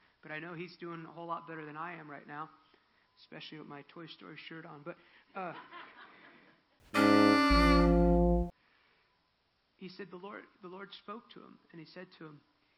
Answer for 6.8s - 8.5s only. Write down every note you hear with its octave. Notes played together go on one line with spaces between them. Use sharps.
G#2 C#4 D4
A1 F3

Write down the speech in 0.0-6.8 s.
but I know he's doing a whole lot better than I am right now, especially with my Toy Story shirt on. But uh,